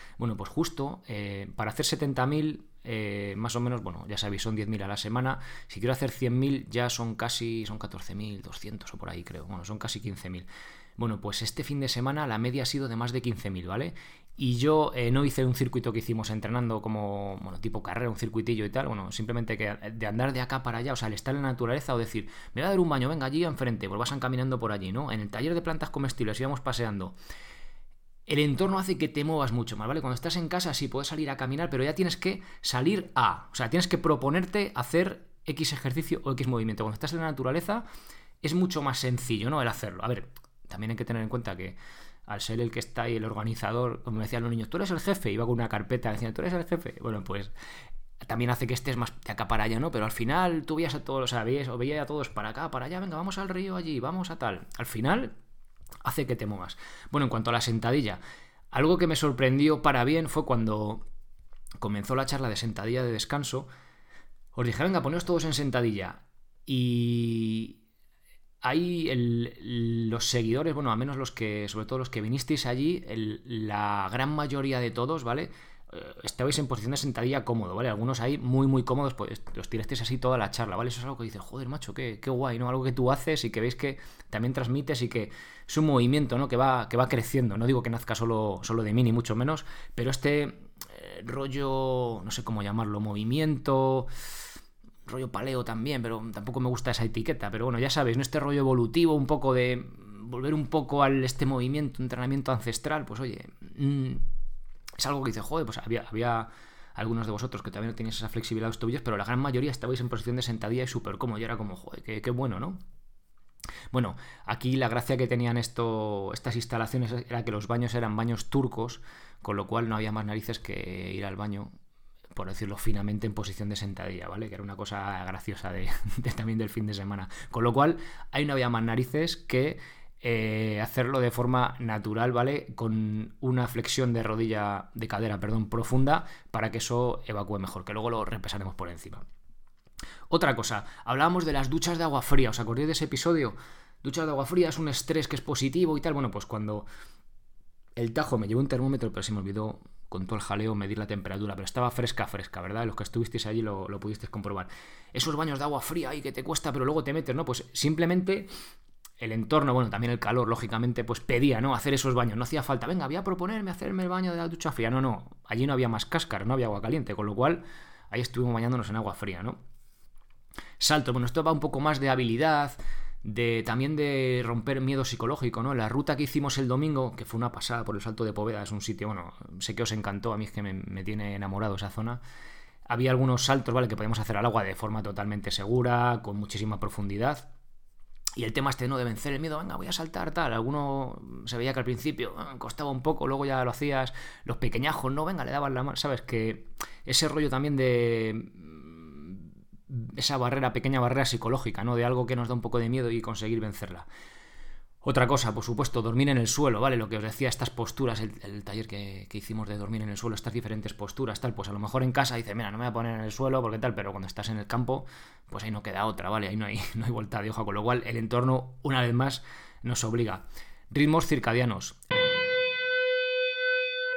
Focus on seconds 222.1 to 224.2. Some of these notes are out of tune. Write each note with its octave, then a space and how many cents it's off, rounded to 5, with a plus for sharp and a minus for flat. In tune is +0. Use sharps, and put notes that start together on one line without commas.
B4 +40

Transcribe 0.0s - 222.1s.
Bueno, pues justo, eh, para hacer 70.000, más o menos, bueno, ya sabéis, son 10.000 a la semana. Si quiero hacer 100.000 ya son casi, son 14.200 o por ahí creo, bueno, son casi 15.000. Bueno, pues este fin de semana la media ha sido de más de 15.000, ¿vale? Y yo eh, no hice un circuito que hicimos entrenando como, bueno, tipo carrera, un circuitillo y tal, bueno, simplemente que de andar de acá para allá, o sea, al estar en la naturaleza o decir, me voy a dar un baño, venga allí enfrente, pues vas caminando por allí, ¿no? En el taller de plantas comestibles íbamos paseando. El entorno hace que te muevas mucho más, ¿vale? Cuando estás en casa sí puedes salir a caminar, pero ya tienes que salir a, o sea, tienes que proponerte hacer X ejercicio o X movimiento. Cuando estás en la naturaleza es mucho más sencillo, ¿no? El hacerlo. A ver, también hay que tener en cuenta que al ser el que está ahí, el organizador, como decían los niños, tú eres el jefe, iba con una carpeta, decían, tú eres el jefe. Bueno, pues también hace que estés más de acá para allá, ¿no? Pero al final tú veías a todos, o sea, veías, o veías a todos para acá, para allá, venga, vamos al río allí, vamos a tal. Al final hace que te muevas. Bueno, en cuanto a la sentadilla, algo que me sorprendió para bien fue cuando comenzó la charla de sentadilla de descanso. Os dije, venga, poneos todos en sentadilla. Y, hay los seguidores, bueno, a menos los que, sobre todo los que vinisteis allí, la gran mayoría de todos, ¿vale? Eh, estabais en posición de sentadilla cómodo, ¿vale? Algunos ahí muy, muy cómodos, pues los tirasteis así toda la charla, ¿vale? Eso es algo que dices, joder, macho, qué, qué guay, ¿no? Algo que tú haces y que veis que también transmites y que es un movimiento, ¿no? Que va, que va creciendo. No digo que nazca solo, solo de mí, ni mucho menos, pero este eh, rollo, no sé cómo llamarlo, movimiento rollo paleo también, pero tampoco me gusta esa etiqueta. Pero bueno, ya sabéis, ¿no? Este rollo evolutivo, un poco de volver un poco al este movimiento, entrenamiento ancestral, pues oye, mm, es algo que dice, joder, pues había, había algunos de vosotros que también no teníais esa flexibilidad de los tobillos, pero la gran mayoría estabais en posición de sentadilla y súper cómodo, y era como, joder, qué, bueno, ¿no? Bueno, aquí la gracia que tenían estas instalaciones era que los baños eran baños turcos, con lo cual no había más narices que ir al baño, por decirlo finamente, en posición de sentadilla, ¿vale? Que era una cosa graciosa de, también del fin de semana. Con lo cual, ahí no había más narices que eh, hacerlo de forma natural, ¿vale? Con una flexión de rodilla, de cadera, perdón, profunda, para que eso evacúe mejor, que luego lo repasaremos por encima. Otra cosa, hablábamos de las duchas de agua fría, ¿os acordáis de ese episodio? Duchas de agua fría es un estrés que es positivo y tal. Bueno, pues cuando el Tajo me llevó un termómetro, pero se me olvidó con todo el jaleo medir la temperatura, pero estaba fresca, fresca, ¿verdad? Los que estuvisteis allí lo, lo pudisteis comprobar. Esos baños de agua fría y que te cuesta, pero luego te metes, ¿no? Pues simplemente el entorno, bueno, también el calor, lógicamente, pues pedía, ¿no? Hacer esos baños. No hacía falta, venga, voy a proponerme hacerme el baño de la ducha fría. No, no, allí no había más cáscara, no había agua caliente, con lo cual ahí estuvimos bañándonos en agua fría, ¿no? Salto, bueno, esto va un poco más de habilidad, de también de romper miedo psicológico, ¿no? La ruta que hicimos el domingo, que fue una pasada por el Salto de Poveda, es un sitio, bueno, sé que os encantó, a mí es que me, tiene enamorado esa zona. Había algunos saltos, ¿vale? Que podíamos hacer al agua de forma totalmente segura, con muchísima profundidad. Y el tema este no de vencer el miedo, venga, voy a saltar, tal. Alguno se veía que al principio eh, costaba un poco, luego ya lo hacías. Los pequeñajos, no, venga, le daban la mano. ¿Sabes? Que ese rollo también de esa barrera, pequeña barrera psicológica, ¿no? De algo que nos da un poco de miedo y conseguir vencerla. Otra cosa, por supuesto, dormir en el suelo, ¿vale? Lo que os decía, estas posturas, el, taller que, hicimos de dormir en el suelo, estas diferentes posturas, tal, pues a lo mejor en casa dices, mira, no me voy a poner en el suelo porque tal, pero cuando estás en el campo, pues ahí no queda otra, ¿vale? Ahí no hay, no hay vuelta de hoja, con lo cual el entorno, una vez más, nos obliga. Ritmos circadianos.